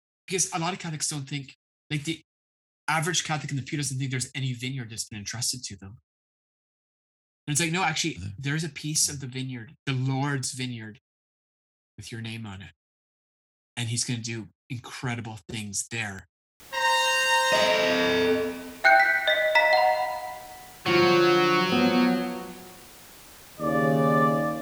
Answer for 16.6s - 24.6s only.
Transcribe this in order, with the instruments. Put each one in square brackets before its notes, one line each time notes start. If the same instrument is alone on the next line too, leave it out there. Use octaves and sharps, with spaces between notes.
[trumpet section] C5 A#5
[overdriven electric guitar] A4 D#5
[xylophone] E5 G5 F#6 G6 C#7
B6
D#5 B6
D#5 F5 A#5 B6
F#5 B5
[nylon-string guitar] D3 F3 F4 [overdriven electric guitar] F#3
[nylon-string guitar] F3 B3
[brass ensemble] D#2 C#3 D5